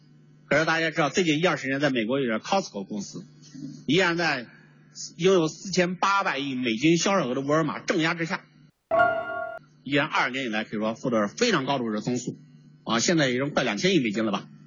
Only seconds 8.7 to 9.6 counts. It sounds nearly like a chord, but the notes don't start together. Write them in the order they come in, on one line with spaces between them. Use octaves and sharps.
E5 C#6 F5 F6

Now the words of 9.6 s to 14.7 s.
依然二十年以来可以说负着非常高的这个增速啊，现在已经快两千亿美金了吧。